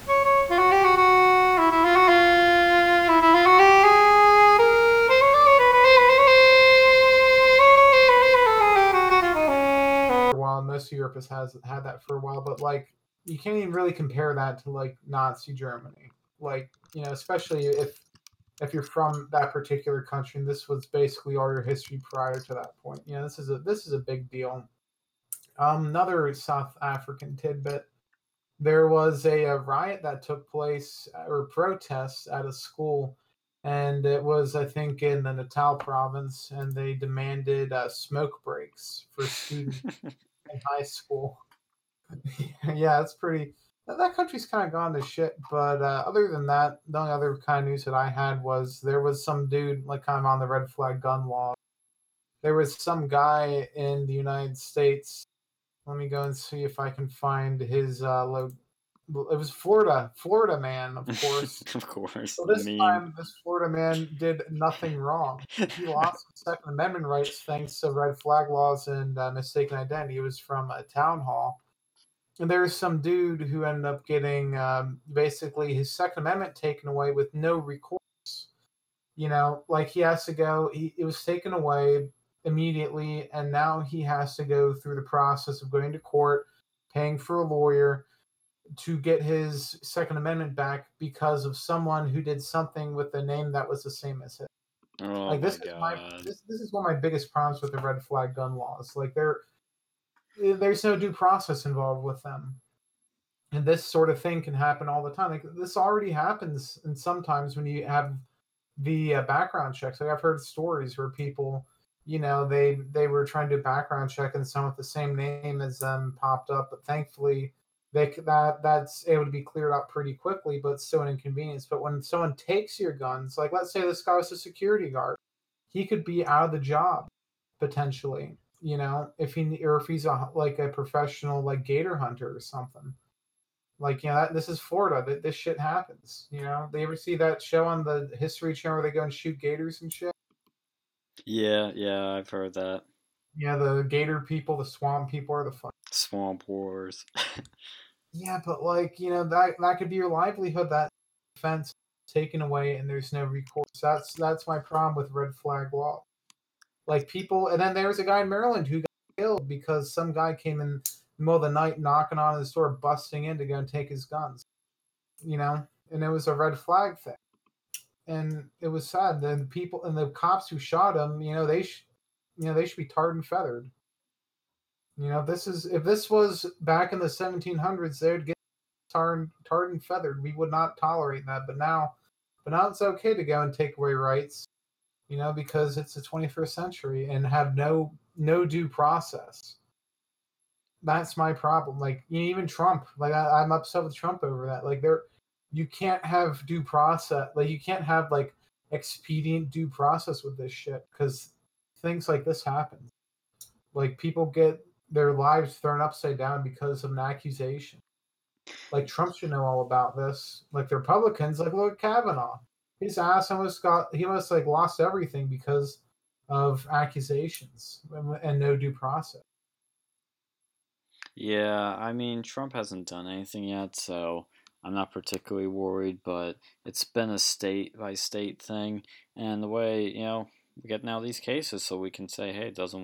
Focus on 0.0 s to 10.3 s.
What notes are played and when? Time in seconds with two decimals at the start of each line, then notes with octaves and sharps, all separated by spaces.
0.09 C#5
0.25 C#5
0.51 F4
0.59 F#4
0.71 G4
0.84 F#4
0.97 F#4
1.58 E4
1.71 E4
1.84 F4
1.96 F#4
2.08 F4
3.09 E4
3.21 E4
3.34 F4
3.46 F#4
3.59 G4
3.84 G#4
4.59 A#4
5.10 C5
5.22 C#5
5.34 D5
5.46 C#5
5.59 B4
5.72 B4
5.85 C5
5.97 B4
6.10 C5
6.18 C#5
6.27 C5
7.59 C#5
7.77 C#5
7.93 C5
8.09 B4
8.22 C5
8.35 B4
8.47 A4
8.60 G#4
8.76 G4
8.93 F#4
9.10 F#4
9.22 F4
9.35 D#4
9.48 C#4
10.10 B3